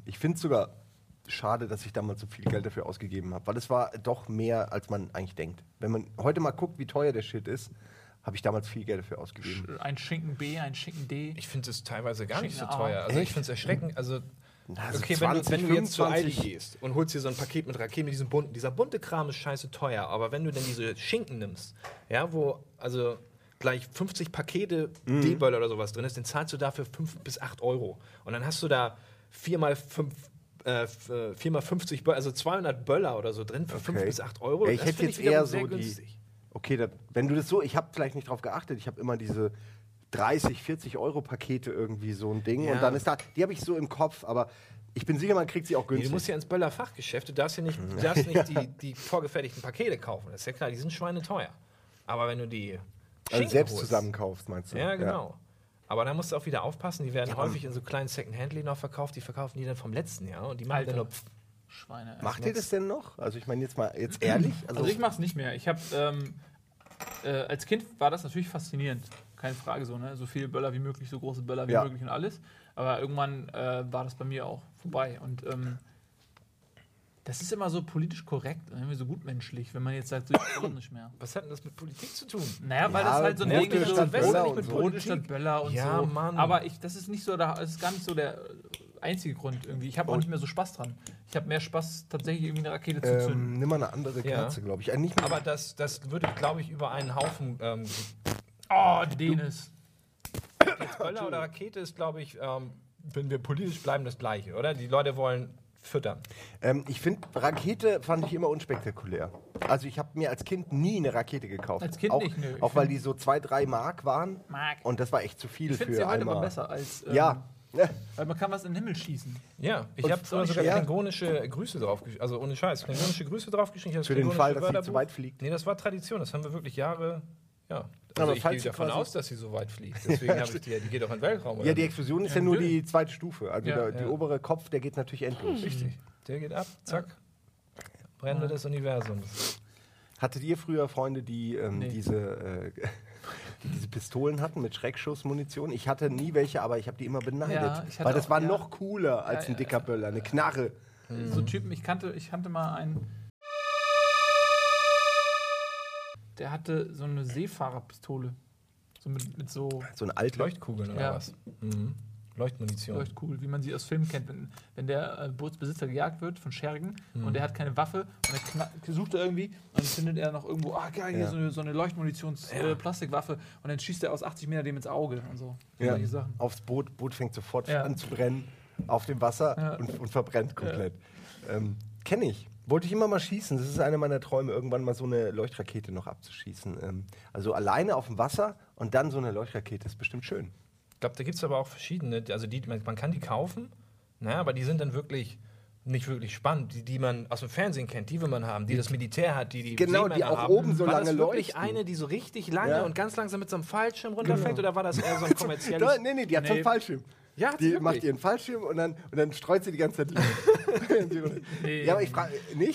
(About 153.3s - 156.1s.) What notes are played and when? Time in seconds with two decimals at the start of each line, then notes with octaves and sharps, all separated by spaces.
153.41 D5 D#6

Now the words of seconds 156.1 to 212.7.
der hatte so eine Seefahrerpistole. So mit, mit so So ein Alt Leuchtkugeln oder Ja. was? Mhm. Leuchtmunition. Leuchtkugel, wie man sie aus Filmen kennt. Wenn, wenn der äh, Bootsbesitzer gejagt wird von Schergen und der hat keine Waffe und er sucht er irgendwie und dann findet er noch irgendwo, ah geil, hier Ja. so eine, so eine Leuchtmunitions-Plastikwaffe und dann schießt er aus 80 Meter dem ins Auge und so. Ja, Solche Sachen. aufs Boot, Boot fängt sofort Ja. an zu brennen, auf dem Wasser Ja. und, und verbrennt komplett. Ähm, Kenne ich. Wollte ich immer mal schießen. Das ist einer meiner Träume, irgendwann mal so eine Leuchtrakete noch abzuschießen. Ähm, also alleine auf dem Wasser und dann so eine Leuchtrakete ist bestimmt schön. Ich glaube, da gibt es aber auch verschiedene. Also die, man, man kann die kaufen, na, aber die sind dann wirklich nicht wirklich spannend. Die, die man aus dem Fernsehen kennt, die will man haben, die das Militär hat, die die Genau, die Seemänner auch haben. oben so war lange das wirklich leuchten. eine, die so richtig lange Ja. und ganz langsam mit so einem Fallschirm runterfällt oder war das eher so ein kommerzielles? Da, nee, nee, die hat so einen Nee. Fallschirm. Ja, sie die wirklich? macht ihren Fallschirm und dann, und dann streut sie die ganze Zeit. Nee, ja, aber ich frage, nicht?